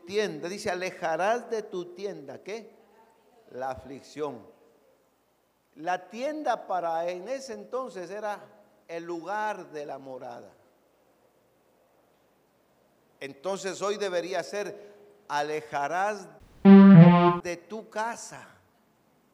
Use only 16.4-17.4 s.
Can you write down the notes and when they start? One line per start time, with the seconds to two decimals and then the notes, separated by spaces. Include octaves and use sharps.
16.65 G3
16.94 E3
17.02 F3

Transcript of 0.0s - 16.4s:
tienda, dice, alejarás de tu tienda, ¿qué? La aflicción. La tienda para en ese entonces era el lugar de la morada. Entonces hoy debería ser, alejarás